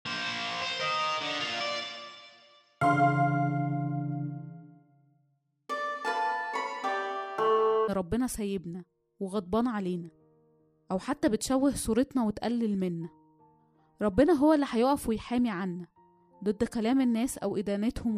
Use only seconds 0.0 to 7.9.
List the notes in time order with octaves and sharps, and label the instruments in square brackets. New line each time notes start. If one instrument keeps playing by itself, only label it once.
[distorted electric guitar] A#3 C5
C5
A#4 D#5
D3
A#3 F4
D5
[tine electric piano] C#3 E3 D4 [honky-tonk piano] F5 C6
[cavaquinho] D5
B4 F5 A5
C#5 B5
G4 D5 E5
[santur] A3